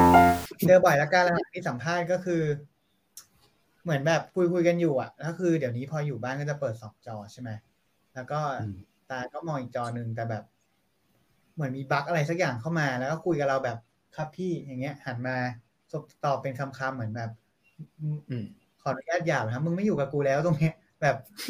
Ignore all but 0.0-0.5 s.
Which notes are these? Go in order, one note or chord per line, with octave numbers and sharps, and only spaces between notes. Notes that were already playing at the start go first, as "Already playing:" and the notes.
Already playing: F2
F5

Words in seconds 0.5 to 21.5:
เจอบ่อยแล้วกันแล้วที่สัมภาษณ์ก็คือเหมือนแบบคุยคุยกันอยู่อะก็คือเดี๋ยวนี้พออยู่บ้านก็จะเปิดสองจอใช่ไหมแล้วก็ตาก็มองอีกจอหนึ่งแต่แบบเหมือนมีบั๊กอะไรสักอย่างเข้ามา แล้วก็คุยกับเราแบบครับพี่อย่างเงี้ย หันมาตอบเป็นคำๆเหมือนแบบขออนุญาตหยาบนะมึงไม่อยู่กับกูแล้วตรงเนี้ย แบบ